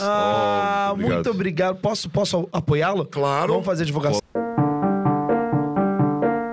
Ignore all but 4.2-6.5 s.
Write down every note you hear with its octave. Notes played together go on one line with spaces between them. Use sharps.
A#3
D3
G3
D3
A#3
D3
G3
D3
A#3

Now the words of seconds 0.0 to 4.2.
Ah, obrigado. muito obrigado. Posso, posso apoiá-lo? Claro. Vamos fazer a divulgação.